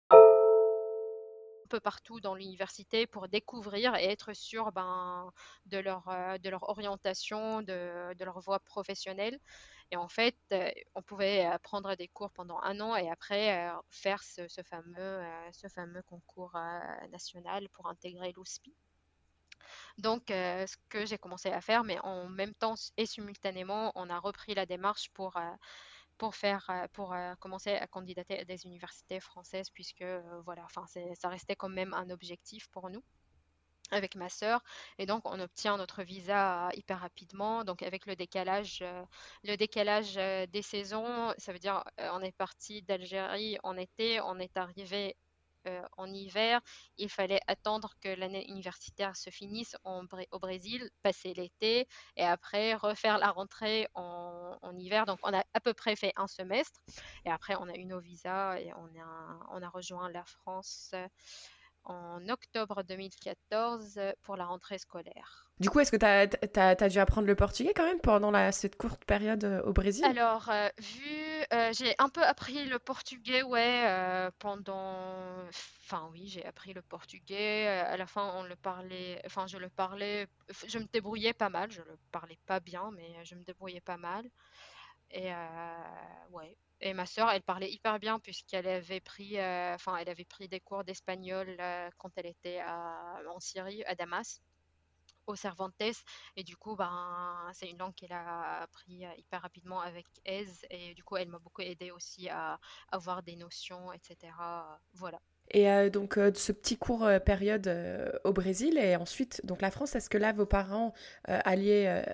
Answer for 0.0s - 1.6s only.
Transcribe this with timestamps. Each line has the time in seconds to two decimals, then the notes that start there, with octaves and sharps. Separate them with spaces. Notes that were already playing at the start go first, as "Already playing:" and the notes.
0.11 A4 C5 E5 A5 A#5 E6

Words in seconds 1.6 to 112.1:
peu partout dans l'université pour découvrir et être sûr ben, de, leur, euh, de leur orientation, de, leur voie professionnelle. Et en fait, on pouvait prendre des cours pendant un an et après faire ce, ce fameux, ce fameux concours national pour intégrer l'OSPI. Donc, euh, ce que j'ai commencé à faire, mais en même temps et simultanément, on a repris la démarche pour, euh, pour, faire, euh, pour commencer à candidater à des universités françaises, puisque voilà, ça restait quand même un objectif pour nous avec ma sœur. Et donc on obtient notre visa hyper rapidement. Donc avec le décalage le décalage des saisons ça veut dire on est parti d'Algérie en été on est arrivé euh, en hiver, il fallait attendre que l'année universitaire se finisse au Brésil, passer l'été et après refaire la rentrée en, hiver. Donc on a à peu près fait un semestre et après on a eu nos visas et on a, on a rejoint la France en octobre 2014 pour la rentrée scolaire. Du coup, est-ce que tu as, as, dû apprendre le portugais quand même pendant la, cette courte période euh, au Brésil? Alors, euh, vu, euh, j'ai un peu appris le portugais, ouais, pendant... Enfin oui, j'ai appris le portugais. À la fin, on le parlait, enfin je le parlais, je me débrouillais pas mal. Je le parlais pas bien, mais je me débrouillais pas mal. Et ouais, et ma sœur, elle parlait hyper bien puisqu'elle avait pris, euh, enfin, elle avait pris des cours d'espagnol euh, quand elle était en Syrie, à Damas, au Cervantes. Et du coup, ben, c'est une langue qu'elle a appris euh, hyper rapidement avec Aise. Et du coup, elle m'a beaucoup aidé aussi à avoir des notions, etc. Voilà. Et donc ce petit court période au Brésil et ensuite donc la France, est-ce que là vos parents allaient,